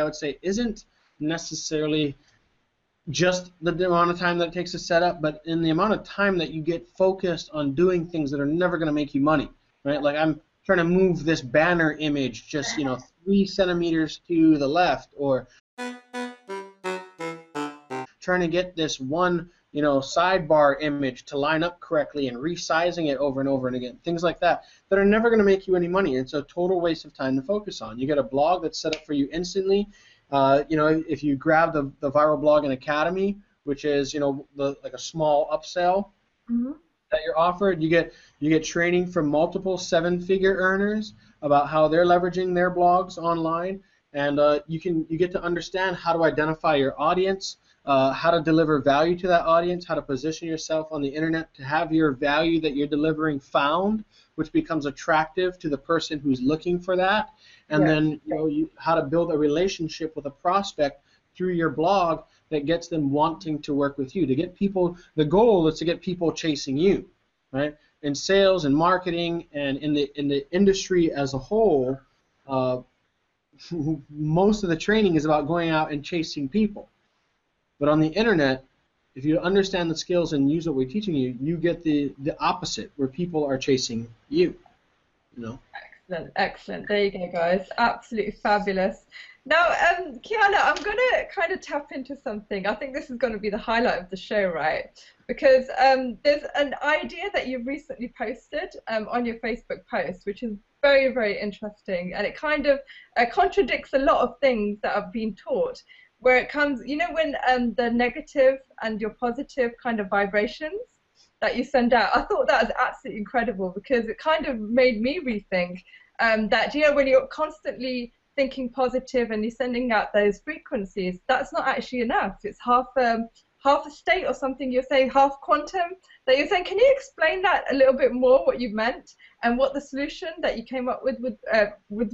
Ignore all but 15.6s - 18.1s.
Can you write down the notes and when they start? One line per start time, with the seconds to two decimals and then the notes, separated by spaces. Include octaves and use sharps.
15.78 B3
16.14 B3
16.49 G3
16.84 F#3
17.20 E3
17.55 D3
17.91 C3